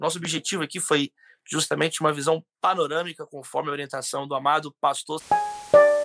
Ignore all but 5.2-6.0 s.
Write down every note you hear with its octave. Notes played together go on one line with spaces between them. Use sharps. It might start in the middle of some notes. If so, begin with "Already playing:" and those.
G#5
D5